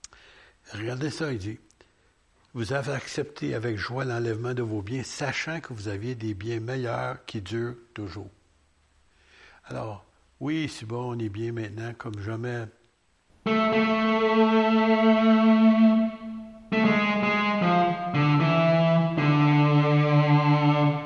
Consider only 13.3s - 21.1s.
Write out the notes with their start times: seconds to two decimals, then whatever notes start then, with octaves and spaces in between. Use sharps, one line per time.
13.47 A3
13.73 A3
16.73 A3
16.85 G#3
17.23 G#3
17.62 F3
18.14 D3
18.40 E3
19.18 D3